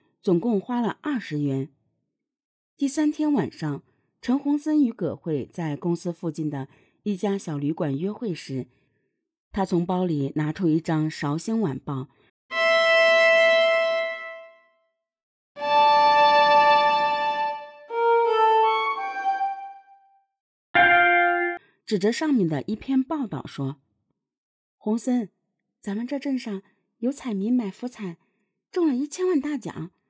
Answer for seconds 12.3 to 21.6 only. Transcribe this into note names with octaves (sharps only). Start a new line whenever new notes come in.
E5 C6
D5 A5
A#4
A4
C#6
G5
F4 F5 G5